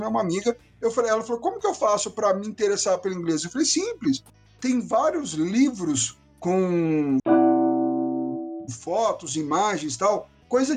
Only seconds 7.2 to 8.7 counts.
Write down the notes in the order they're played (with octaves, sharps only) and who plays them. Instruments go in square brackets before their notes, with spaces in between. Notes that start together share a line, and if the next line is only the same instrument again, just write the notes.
[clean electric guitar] C3 [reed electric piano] E4 D5 F#5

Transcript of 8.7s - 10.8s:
fotos, imagens tal, coisa